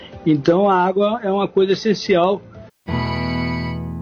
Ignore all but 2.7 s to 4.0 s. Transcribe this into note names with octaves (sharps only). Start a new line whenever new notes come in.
E2 B2 A3 B5 C#7